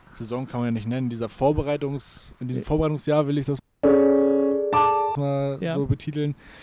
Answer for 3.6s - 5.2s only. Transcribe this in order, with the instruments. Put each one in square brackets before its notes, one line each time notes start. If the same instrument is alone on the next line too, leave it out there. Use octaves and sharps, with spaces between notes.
[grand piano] C#4 [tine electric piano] G#4 A4 D5
[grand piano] A5 D6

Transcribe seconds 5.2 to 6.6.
mal ja. so betiteln